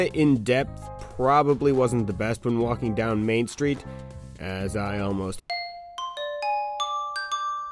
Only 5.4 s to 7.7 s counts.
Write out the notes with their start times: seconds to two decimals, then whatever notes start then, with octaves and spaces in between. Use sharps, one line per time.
5.50 F5
5.98 C6
6.17 D5
6.42 G#5
6.80 D6
7.16 G6
7.32 D6